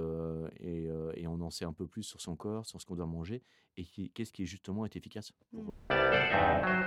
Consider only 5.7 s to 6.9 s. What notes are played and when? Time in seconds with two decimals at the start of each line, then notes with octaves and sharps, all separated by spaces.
5.90 C2 G3 B3 D5 A5
6.12 A4 C5 D5 F#5
6.30 E2 G2 C4 D#4 E5
6.63 F#3 C5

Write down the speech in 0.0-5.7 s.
euh, euh, et, on en sait un peu plus sur son corps, sur ce qu'on doit manger, et qu'est-ce qui justement est efficace pour, mmh.